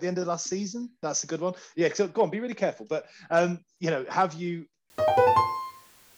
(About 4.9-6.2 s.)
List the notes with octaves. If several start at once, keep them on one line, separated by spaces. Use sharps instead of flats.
D#5
G5
B4
A5
C6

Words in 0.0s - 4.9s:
the end of last season? That's a good one. Yeah, so go on, be really careful. But um, you know, have you